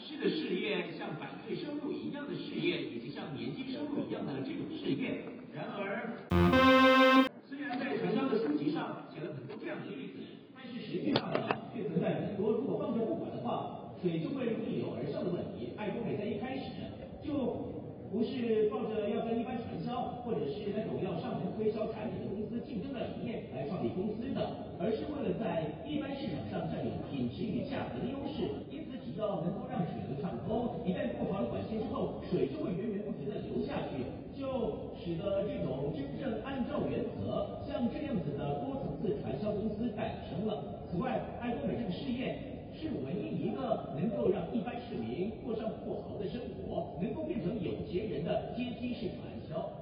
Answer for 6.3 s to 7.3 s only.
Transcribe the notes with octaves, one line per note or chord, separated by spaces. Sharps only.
F2
C4